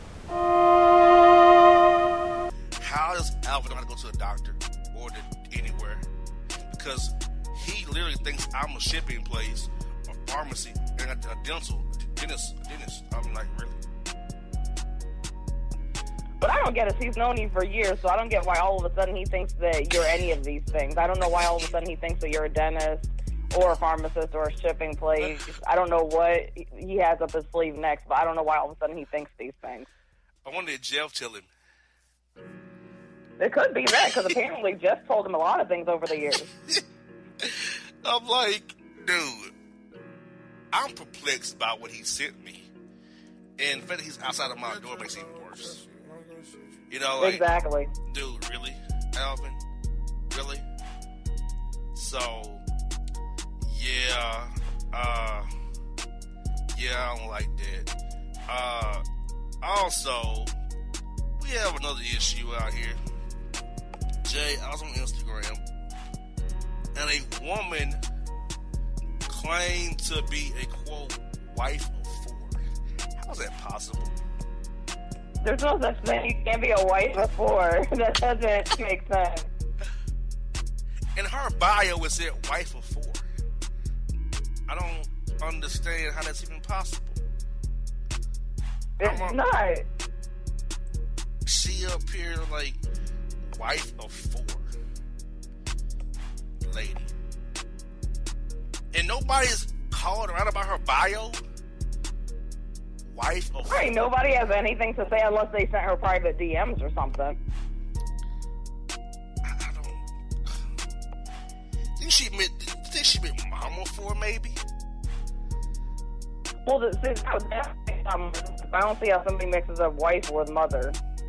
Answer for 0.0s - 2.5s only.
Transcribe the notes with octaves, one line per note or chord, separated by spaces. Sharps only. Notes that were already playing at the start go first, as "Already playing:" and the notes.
F4 D#5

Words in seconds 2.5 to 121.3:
how does Alvin know how to go to a doctor or anywhere? Because he literally thinks I'm a shipping place, a pharmacy, and a, a dental dentist. Dentist. I'm like, really? But I don't get it. He's known you for years, so I don't get why all of a sudden he thinks that you're any of these things. I don't know why all of a sudden he thinks that you're a dentist or a pharmacist or a shipping place. I don't know what he has up his sleeve next, but I don't know why all of a sudden he thinks these things. I wonder if Jeff tell him. It could be that because apparently Jeff told him a lot of things over the years. I'm like, dude, I'm perplexed by what he sent me. And the fact that he's outside of my door makes it even worse. You know, like, exactly. dude, really, Alvin, really. So, yeah, uh, yeah, I don't like that. Uh, also, we have another issue out here. I was on Instagram, and a woman claimed to be a quote wife of four. How is that possible? There's no such thing. You can't be a wife of four. That doesn't make sense. In her bio, was it said wife of four. I don't understand how that's even possible. It's a- not. She up here like wife of four. Lady. And nobody's called out about her bio. Wife of Right, nobody has anything to say unless they sent her private DMs or something. I I don't. Think she meant? Think she meant mama for maybe? Well, the, see, that would definitely, um, I don't see how somebody mixes up wife with mother.